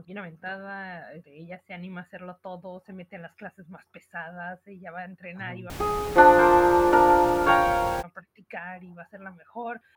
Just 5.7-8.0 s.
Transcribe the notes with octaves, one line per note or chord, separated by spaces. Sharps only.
G#4
F3 D4
A#4 C5
D4 A#4
C#5 F5 G5 A#5